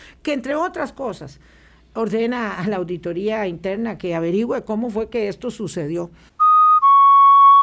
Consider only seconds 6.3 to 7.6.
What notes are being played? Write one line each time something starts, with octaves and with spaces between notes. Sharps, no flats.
D#6
C#6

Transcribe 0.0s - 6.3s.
que, entre otras cosas, ordena a la auditoría interna que averigüe cómo fue que esto sucedió.